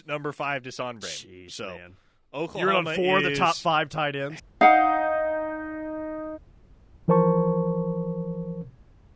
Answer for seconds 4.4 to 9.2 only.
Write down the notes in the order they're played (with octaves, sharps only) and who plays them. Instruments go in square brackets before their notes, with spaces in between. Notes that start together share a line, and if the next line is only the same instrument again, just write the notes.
[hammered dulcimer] D#4 [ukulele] F5 F#5
[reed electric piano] E3 F3 A#4 C5 A5 C#6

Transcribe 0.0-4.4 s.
Number five, Desan Brame. Jeez, so man. Oklahoma You're on four of the top five tight ends.